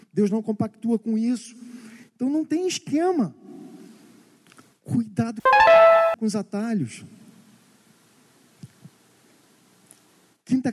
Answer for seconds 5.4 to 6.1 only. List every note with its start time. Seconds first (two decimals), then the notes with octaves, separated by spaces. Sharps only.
5.45 C5
5.53 G#5
5.60 A5
5.67 E5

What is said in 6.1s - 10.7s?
com os atalhos. Quinta